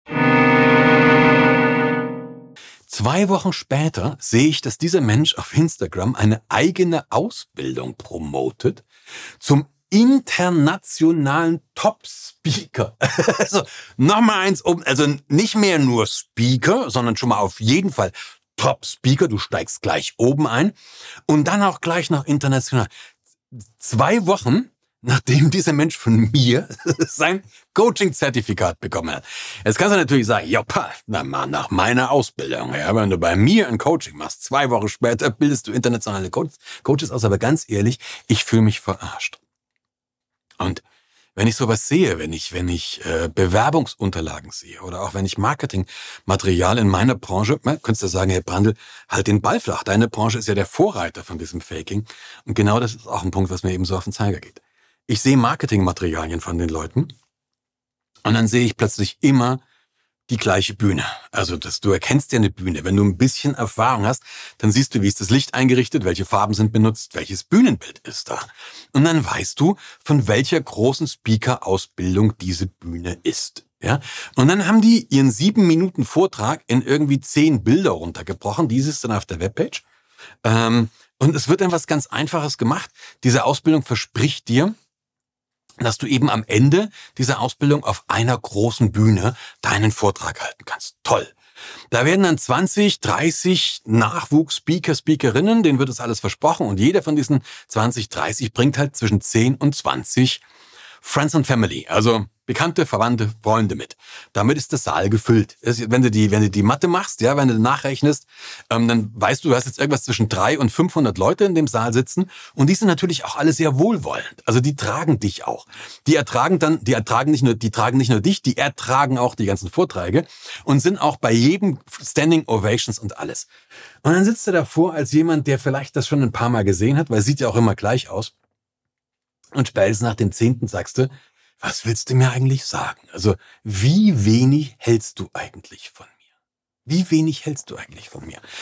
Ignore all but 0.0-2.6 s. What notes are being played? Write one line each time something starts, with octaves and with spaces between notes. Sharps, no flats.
C3 D#3 F3 B3 D4 A#4